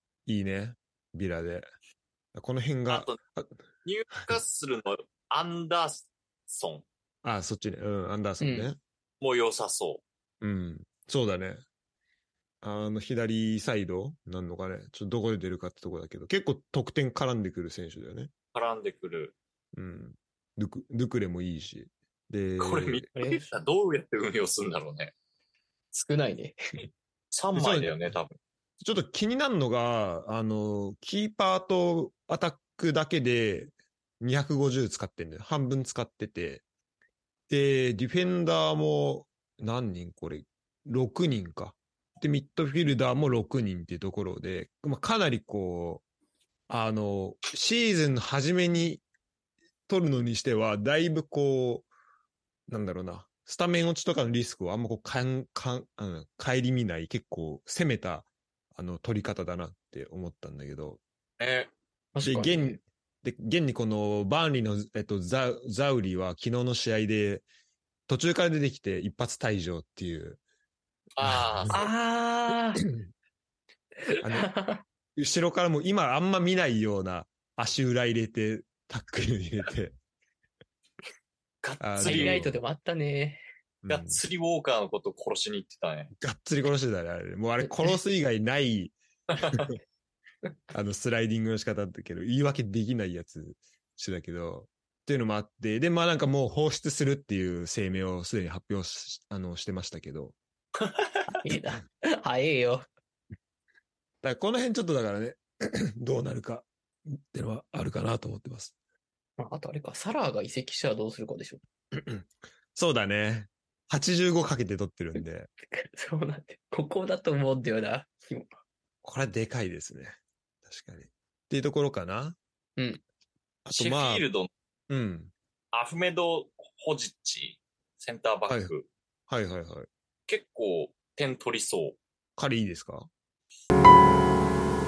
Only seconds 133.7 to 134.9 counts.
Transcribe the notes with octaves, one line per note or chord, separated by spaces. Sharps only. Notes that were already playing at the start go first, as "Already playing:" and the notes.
Already playing: D2 C#3 F#3
B5